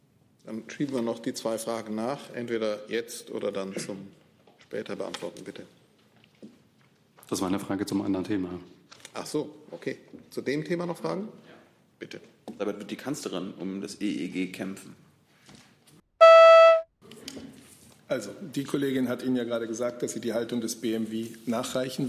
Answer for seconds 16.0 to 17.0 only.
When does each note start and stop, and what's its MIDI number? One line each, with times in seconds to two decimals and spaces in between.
16.21 16.76 76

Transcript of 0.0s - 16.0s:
Dann schieben wir noch die zwei Fragen nach, entweder jetzt oder dann zum später beantworten, bitte. Das war eine Frage zum anderen Thema. Ach so, okay. Zu dem Thema noch Fragen? Bitte. Dabei wird die Kanzlerin um das EEG kämpfen.